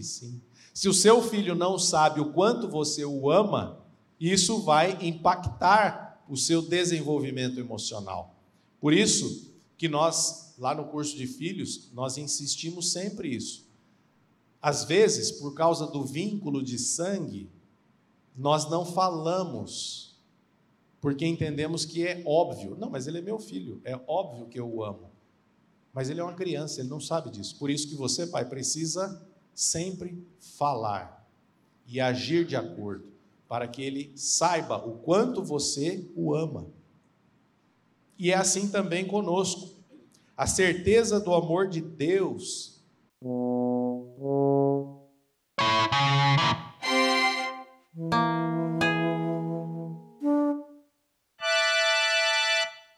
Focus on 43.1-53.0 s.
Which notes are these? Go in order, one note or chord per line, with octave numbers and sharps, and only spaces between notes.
B2
C#3
E4 C#5
C#3
A#2 E3
C4 F4 G4 G5 C6 C7
E3
A#3
G#4
D4
E5 A5 D6 F#6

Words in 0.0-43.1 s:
sim. Se o seu filho não sabe o quanto você o ama, isso vai impactar o seu desenvolvimento emocional. Por isso que nós, lá no curso de filhos, nós insistimos sempre isso. Às vezes, por causa do vínculo de sangue, nós não falamos porque entendemos que é óbvio. Não, mas ele é meu filho, é óbvio que eu o amo. Mas ele é uma criança, ele não sabe disso. Por isso que você, pai, precisa sempre falar e agir de acordo, para que ele saiba o quanto você o ama. E é assim também conosco. A certeza do amor de Deus